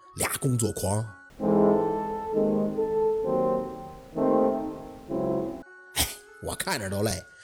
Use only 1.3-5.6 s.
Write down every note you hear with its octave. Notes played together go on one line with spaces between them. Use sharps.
G#2 E3 G#3 C4 A4
D#2 D#3 G#3 C4
A4
D#2 D#3 F#3 C4
D#2 D#3 A3 C4
C#2 C#3 F#3 C4 E4